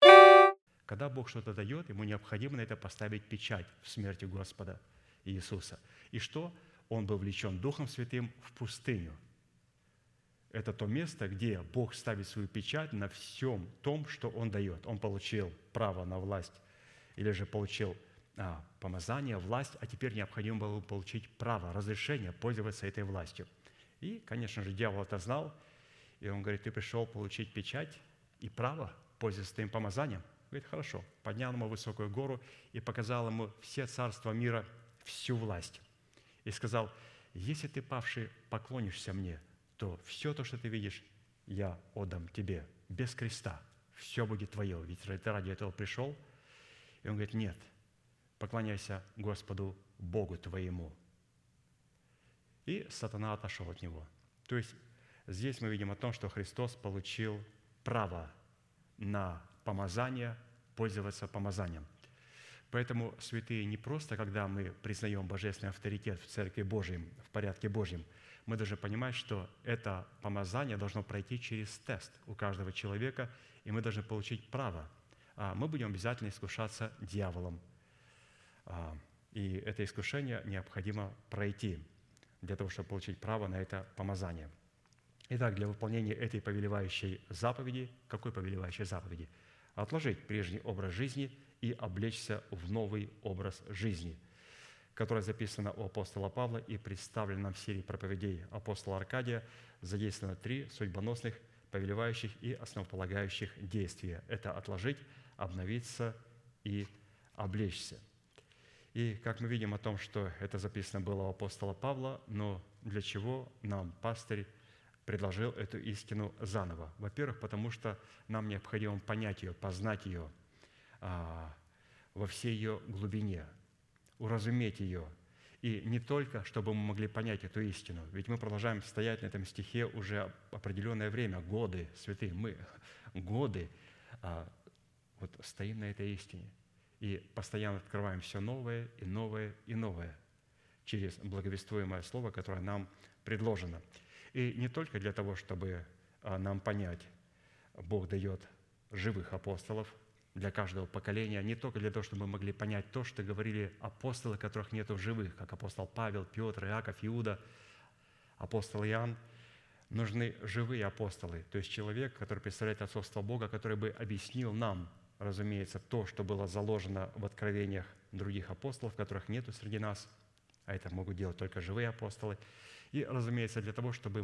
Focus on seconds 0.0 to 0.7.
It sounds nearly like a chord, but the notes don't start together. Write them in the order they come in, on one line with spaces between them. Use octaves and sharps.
D5 F#4 G4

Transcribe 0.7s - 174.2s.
Когда Бог что-то дает, ему необходимо на это поставить печать в смерти Господа Иисуса. И что? Он был влечен Духом Святым в пустыню. Это то место, где Бог ставит свою печать на всем том, что Он дает. Он получил право на власть или же получил а, помазание, власть, а теперь необходимо было получить право, разрешение пользоваться этой властью. И, конечно же, дьявол это знал, и он говорит, ты пришел получить печать и право пользоваться твоим помазанием. Говорит, хорошо. Поднял ему высокую гору и показал ему все царства мира, всю власть. И сказал, если ты, павший, поклонишься мне, то все то, что ты видишь, я отдам тебе без креста. Все будет твое. Ведь ты ради этого пришел. И он говорит, нет– поклоняйся Господу Богу твоему». И сатана отошел от него. То есть здесь мы видим о том, что Христос получил право на помазание, пользоваться помазанием. Поэтому, святые, не просто, когда мы признаем божественный авторитет в Церкви Божьем, в порядке Божьем, мы должны понимать, что это помазание должно пройти через тест у каждого человека, и мы должны получить право. А мы будем обязательно искушаться дьяволом– и это искушение необходимо пройти для того, чтобы получить право на это помазание. Итак, для выполнения этой повелевающей заповеди, какой повелевающей заповеди? Отложить прежний образ жизни и облечься в новый образ жизни, которая записана у апостола Павла и представлена в серии проповедей апостола Аркадия, задействовано три судьбоносных, повелевающих и основополагающих действия. Это отложить, обновиться и облечься– и как мы видим о том, что это записано было у апостола Павла, но для чего нам пастырь предложил эту истину заново? Во-первых, потому что нам необходимо понять ее, познать ее а, во всей ее глубине, уразуметь ее. И не только, чтобы мы могли понять эту истину, ведь мы продолжаем стоять на этом стихе уже определенное время, годы, святые, мы годы а, вот стоим на этой истине– и постоянно открываем все новое и новое и новое через благовествуемое слово, которое нам предложено. И не только для того, чтобы а, нам понять, Бог дает живых апостолов для каждого поколения, не только для того, чтобы мы могли понять то, что говорили апостолы, которых нет в живых, как апостол Павел, Петр, Иаков, Иуда, апостол Иоанн, нужны живые апостолы, то есть человек, который представляет отцовство Бога, который бы объяснил нам разумеется, то, что было заложено в откровениях других апостолов, которых нету среди нас, а это могут делать только живые апостолы. И, разумеется, для того, чтобы